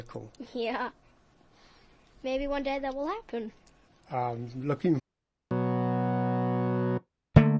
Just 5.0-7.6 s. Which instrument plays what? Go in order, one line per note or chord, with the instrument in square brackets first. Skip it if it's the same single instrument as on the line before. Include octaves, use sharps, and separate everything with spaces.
[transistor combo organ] B2 F#3
[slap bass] D3 A3 A#3